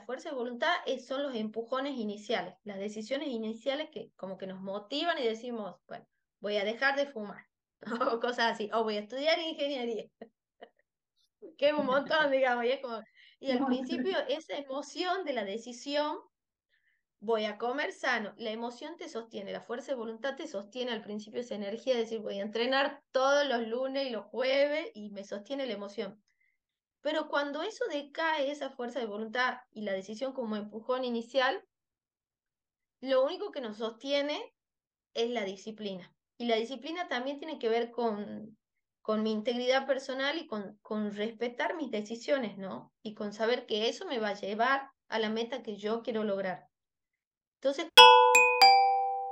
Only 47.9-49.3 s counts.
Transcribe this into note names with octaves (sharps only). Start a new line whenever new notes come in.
B4 A5 B5
D#7
G5